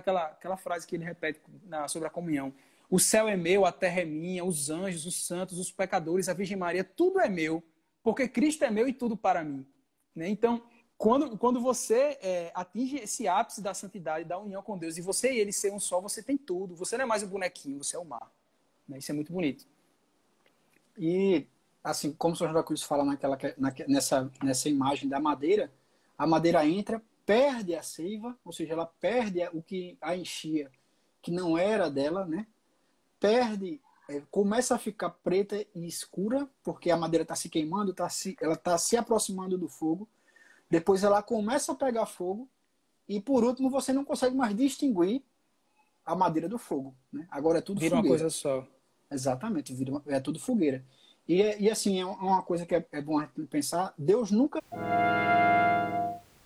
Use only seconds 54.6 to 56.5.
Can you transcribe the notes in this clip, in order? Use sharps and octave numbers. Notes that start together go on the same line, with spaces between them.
B1 G#2 E3 F5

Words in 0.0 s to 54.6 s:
Aquela, aquela frase que ele repete na, sobre a comunhão. O céu é meu, a terra é minha, os anjos, os santos, os pecadores, a Virgem Maria, tudo é meu, porque Cristo é meu e tudo para mim. Né? Então, quando, quando você é, atinge esse ápice da santidade, da união com Deus, e você e ele ser um só, você tem tudo. Você não é mais um bonequinho, você é o mar. Né? Isso é muito bonito. E, assim, como o São João da Cruz fala naquela, na, nessa, nessa imagem da madeira, a madeira entra, perde a seiva, ou seja, ela perde o que a enchia, que não era dela, né? Perde, é, começa a ficar preta e escura, porque a madeira está se queimando, tá se, ela está se aproximando do fogo. Depois ela começa a pegar fogo, e por último você não consegue mais distinguir a madeira do fogo. Né? Agora é tudo vira fogueira. uma coisa só. Exatamente, vira é tudo fogueira. E, e assim, é uma coisa que é, é bom a gente pensar, Deus nunca